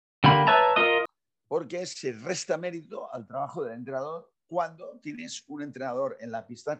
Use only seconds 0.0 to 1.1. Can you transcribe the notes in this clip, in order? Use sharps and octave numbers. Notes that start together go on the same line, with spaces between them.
D3 G3 A#3 B5
B4 C#5 E5 A5 A#5
F4 A#4 D#5 D#6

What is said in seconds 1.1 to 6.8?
porque se resta mérito al trabajo del entrenador cuando tienes un entrenador en la pista